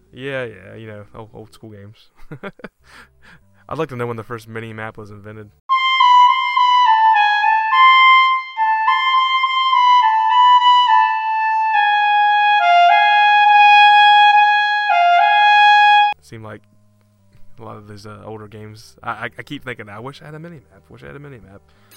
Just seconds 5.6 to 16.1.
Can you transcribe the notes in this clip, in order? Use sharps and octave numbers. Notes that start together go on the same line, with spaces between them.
C6
B5
C6
B5
A5
G#5
A5
C6
A5
C6
C6
C6
B5
A5
B5
B5
A5
G#5
F5
G#5
G#5
G#5
F5
G#5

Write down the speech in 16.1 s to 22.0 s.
seemed like a lot of these uh, older games. I, I, keep thinking, I wish I had a mini map. Wish I had a mini map.